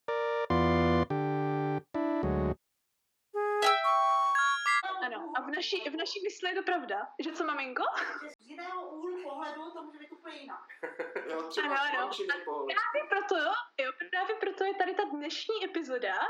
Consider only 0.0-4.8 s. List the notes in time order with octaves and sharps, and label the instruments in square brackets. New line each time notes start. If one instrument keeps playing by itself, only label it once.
[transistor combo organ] A#4 D5
E2 B3 F4 D5 C6
D3 G4
D4 E4
D2 F#3 G#3
[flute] G#4
[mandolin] E5 G5 E6
[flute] C#6
[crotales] F6 G#6
D6 B6 C7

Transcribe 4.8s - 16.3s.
ano. A v naší, v naší mysli je to pravda. Že co, maminko? Z jiného úhlu pohledu to může být úplně jinak. jo, třeba ano, ano. Právě proto, jo, právě proto je tady ta dnešní epizoda,